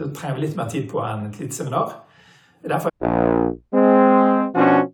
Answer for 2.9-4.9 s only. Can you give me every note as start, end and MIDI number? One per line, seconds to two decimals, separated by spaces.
3.02 3.48 34
3.74 4.47 56
3.74 4.47 60
4.55 4.81 47
4.55 4.81 53
4.55 4.81 61
4.55 4.81 62
4.55 4.81 66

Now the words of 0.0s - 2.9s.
trenger vi litt mer tid på enn et lite seminar. Derfor